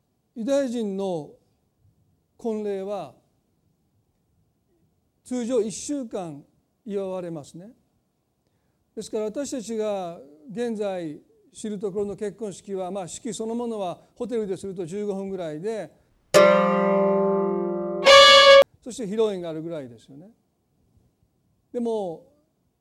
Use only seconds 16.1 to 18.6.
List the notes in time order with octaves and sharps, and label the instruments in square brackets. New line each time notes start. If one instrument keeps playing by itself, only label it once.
[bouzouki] F3 G3
[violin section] C#5 [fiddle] D5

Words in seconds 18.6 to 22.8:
そして披露宴があるぐらいですよね。でも